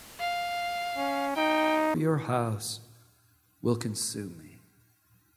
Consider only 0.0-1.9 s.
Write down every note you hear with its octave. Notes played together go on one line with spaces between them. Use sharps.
F5
C#4
D#4 G5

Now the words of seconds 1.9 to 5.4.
your house will consume me.